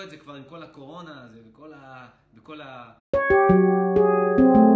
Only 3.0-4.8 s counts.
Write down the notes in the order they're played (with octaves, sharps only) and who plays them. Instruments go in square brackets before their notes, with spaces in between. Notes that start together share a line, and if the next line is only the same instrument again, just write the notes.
[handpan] C#5
G4
F#3
G#4
C4
A3